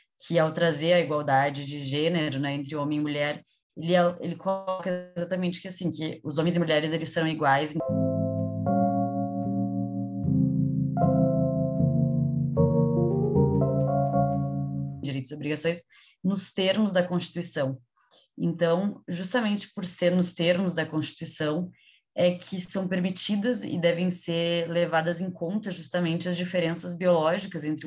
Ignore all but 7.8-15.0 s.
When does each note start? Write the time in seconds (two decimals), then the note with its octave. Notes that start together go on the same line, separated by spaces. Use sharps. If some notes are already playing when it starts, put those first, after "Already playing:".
Already playing: C5 E5
7.89 G#2 E3 G#3 C4
8.66 A#2 G3 C#4 C#5 F5
9.45 A#2 G3 C#4
10.23 F2 C#3 E3 G3 C4
10.97 F5
11.01 F2 C#3 E3 G3 C4 C5 E5
11.79 F2 C#3 E3 A#3
12.57 F2 C#3 E3 A#3 A#4 C#5
12.97 F4
13.11 G4
13.22 G#4
13.35 E2 C#3 G3 C#4 G4 A#4
13.61 C5 E5
13.87 C#5 F5
14.13 E2 C#3 G3 C#4 C#5 F5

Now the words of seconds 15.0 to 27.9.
direitos e obrigações nos termos da Constituição. Então, justamente por ser nos termos da Constituição, é que são permitidas e devem ser levadas em conta justamente as diferenças biológicas entre